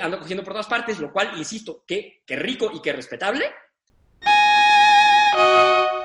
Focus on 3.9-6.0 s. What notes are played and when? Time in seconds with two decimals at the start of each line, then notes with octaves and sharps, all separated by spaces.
4.25 G#5 A#6
5.35 F#4 D#5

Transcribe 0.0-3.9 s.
ando cogiendo por todas partes, lo cual, insisto, que, que rico y que respetable,